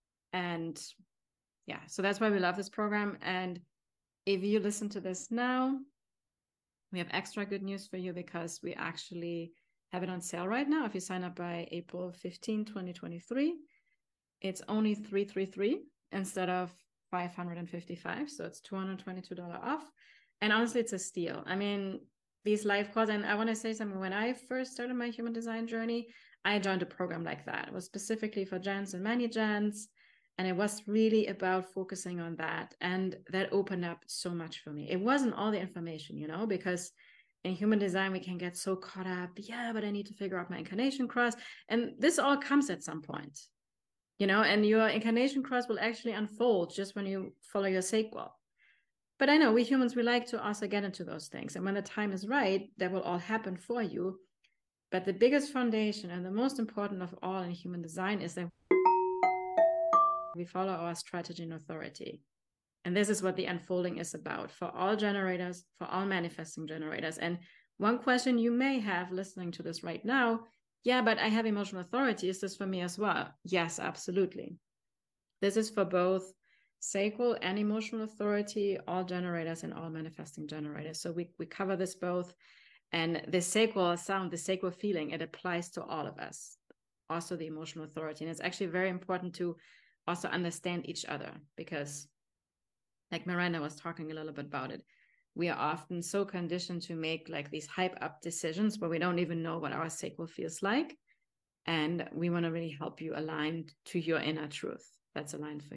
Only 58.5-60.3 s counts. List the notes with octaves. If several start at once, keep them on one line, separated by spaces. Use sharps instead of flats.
F#4
A#5
F#5
E5
D6